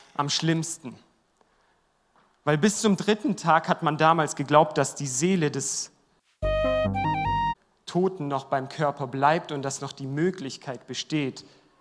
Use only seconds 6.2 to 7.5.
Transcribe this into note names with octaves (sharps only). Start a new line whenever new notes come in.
G1 D#5
C4
G2
G5
D#3 A#5
G5
G1 A#5